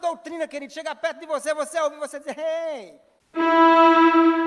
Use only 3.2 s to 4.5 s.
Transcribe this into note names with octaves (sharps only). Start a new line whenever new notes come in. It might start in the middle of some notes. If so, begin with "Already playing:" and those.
E4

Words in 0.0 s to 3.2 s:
doutrina, querido, chega perto de você, você ouve você dizer, ei,